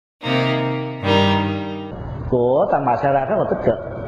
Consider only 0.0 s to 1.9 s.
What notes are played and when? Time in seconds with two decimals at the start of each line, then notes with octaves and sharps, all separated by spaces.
0.22 C3 D#3 A#3 D#4
1.01 G2 D#3 G3 D#4